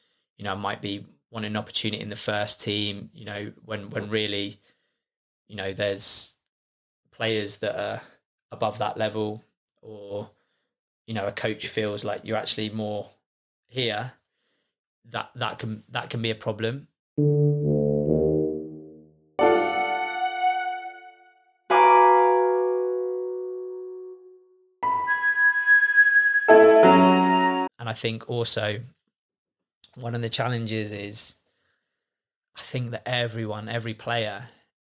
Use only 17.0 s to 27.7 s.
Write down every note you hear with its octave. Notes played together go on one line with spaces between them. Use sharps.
D3
D2
D#2
F4 A4 D5 F#5
F#4 B4 F5 G#5 A#5 D6
B5
G#6
A3 E4 A4
F#3 C#4 A#5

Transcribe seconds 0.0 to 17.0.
you know I might be wanting an opportunity in the first team you know when when really you know there's players that are above that level or you know a coach feels like you're actually more here, that that can that can be a problem.